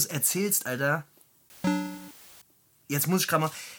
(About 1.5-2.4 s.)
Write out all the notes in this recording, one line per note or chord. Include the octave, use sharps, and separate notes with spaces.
F#3 D4